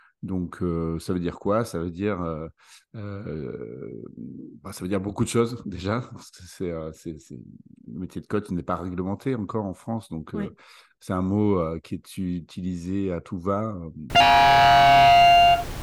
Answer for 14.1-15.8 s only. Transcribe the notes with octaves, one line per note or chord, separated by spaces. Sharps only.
F5 G#5